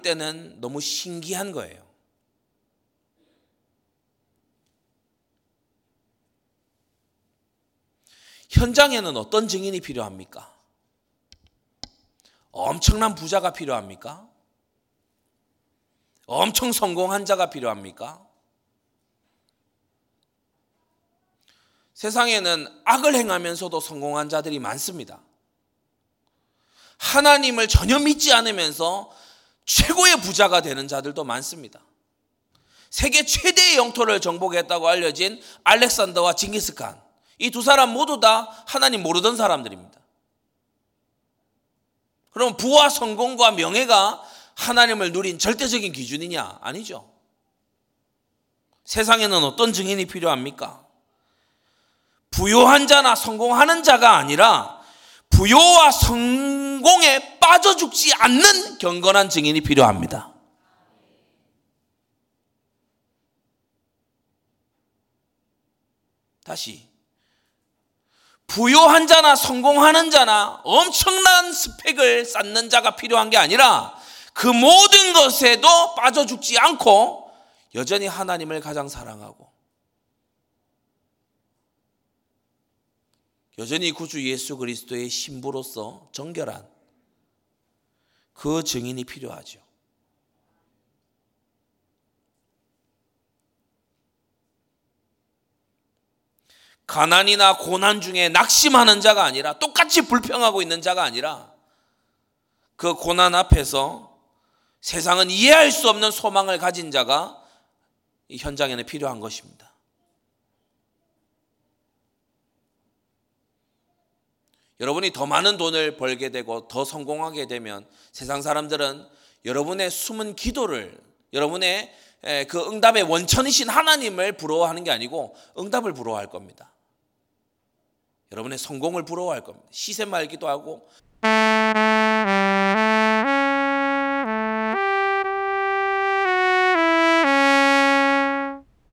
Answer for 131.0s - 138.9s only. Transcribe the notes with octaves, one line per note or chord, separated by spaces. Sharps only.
A3
A3
G3
A3
C#4
A3
G4
G4
F#4
E4
C#4